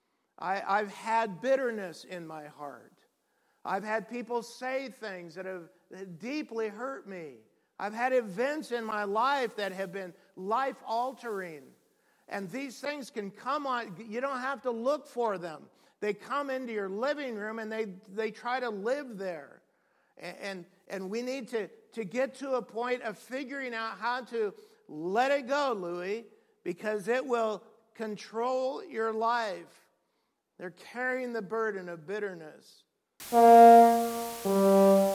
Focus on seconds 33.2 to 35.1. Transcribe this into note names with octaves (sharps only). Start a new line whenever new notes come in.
A#3
G3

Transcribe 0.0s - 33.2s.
I, I've had bitterness in my heart. I've had people say things that have deeply hurt me. I've had events in my life that have been life altering. And these things can come on, you don't have to look for them. They come into your living room and they, they try to live there. And, and, and we need to, to get to a point of figuring out how to let it go, Louis, because it will control your life. They're carrying the burden of bitterness.